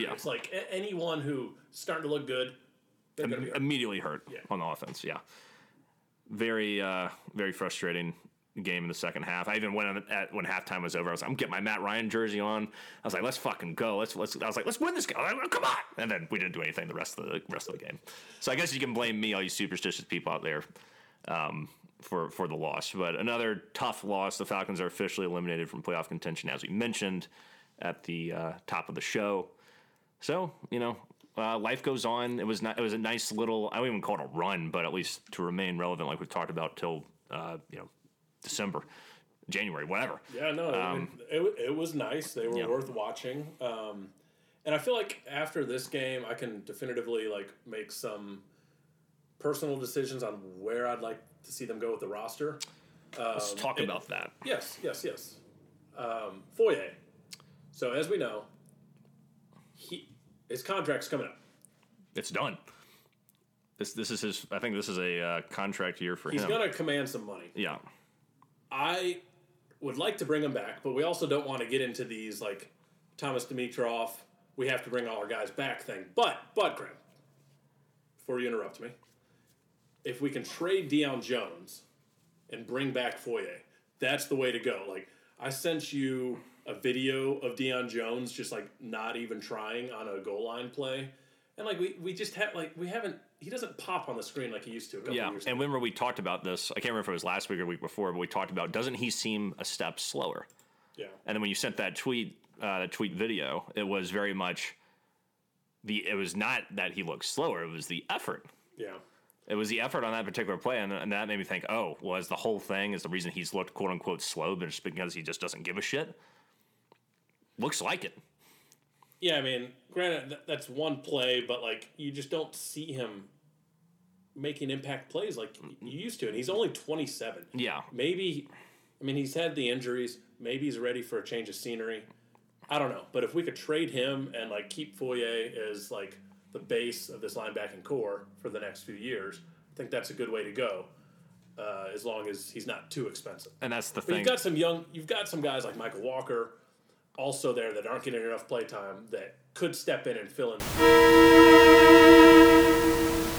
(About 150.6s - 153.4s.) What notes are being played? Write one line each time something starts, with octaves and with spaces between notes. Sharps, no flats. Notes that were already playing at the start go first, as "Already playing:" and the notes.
E4 A#4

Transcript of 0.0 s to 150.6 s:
yeah. It's like a- anyone who starting to look good, be hurt. immediately hurt Yeah. on the offense. Yeah, very uh, very frustrating game in the second half. I even went on at when halftime was over. I was like, I'm getting my Matt Ryan jersey on. I was like, let's fucking go. Let's let's. I was like, let's win this game. Like, Come on! And then we didn't do anything the rest of the rest of the game. So I guess you can blame me, all you superstitious people out there. Um, for, for the loss, but another tough loss. The Falcons are officially eliminated from playoff contention, as we mentioned at the uh, top of the show. So you know, uh, life goes on. It was not. It was a nice little. I don't even call it a run, but at least to remain relevant, like we've talked about till uh, you know December, January, whatever. Yeah, no, I mean, it, it was nice. They were Um, Yeah. worth watching. Um, and I feel like after this game, I can definitively like make some personal decisions on where I'd like to see them go with the roster. Let's talk about that. Yes, yes, yes. Um, Foye. So as we know, he his contract's coming up. It's done. This this is his. I think this is a uh, contract year for He's him. He's going to command some money. yeah, I would like to bring him back, but we also don't want to get into these like Thomas Dimitroff. We have to bring all our guys back thing. But but Graham, before you interrupt me, if we can trade Deion Jones and bring back Foye, that's the way to go. Like I sent you a video of Deion Jones just like not even trying on a goal line play. And like we, we just have like we haven't he doesn't pop on the screen like he used to a couple yeah. And ago. remember we talked about this. I can't remember if it was last week or week before, but we talked about doesn't he seem a step slower? Yeah. And then when you sent that tweet, uh, that tweet video, it was very much the. It was not that he looked slower; it was the effort. Yeah. It was the effort on that particular play, and, and that made me think, oh, was the whole thing is the reason he's looked quote unquote slow, but it's because he just doesn't give a shit. Looks like it. Yeah, I mean, granted, th- that's one play, but like you just don't see him making impact plays like you used to, and he's only twenty seven. Yeah. Maybe, I mean, he's had the injuries. Maybe he's ready for a change of scenery. I don't know, but if we could trade him and like keep Foye as like the base of this linebacking core for the next few years, I think that's a good way to go. Uh, as long as he's not too expensive. And that's the But thing. you've got some young, you've got some guys like Mykal Walker, also there that aren't getting enough play time that could step in and fill in